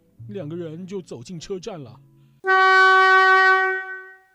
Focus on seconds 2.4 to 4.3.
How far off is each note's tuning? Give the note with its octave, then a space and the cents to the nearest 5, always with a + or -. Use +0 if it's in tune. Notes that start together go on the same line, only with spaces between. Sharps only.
F#4 +40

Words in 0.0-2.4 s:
两个人就走进车站了。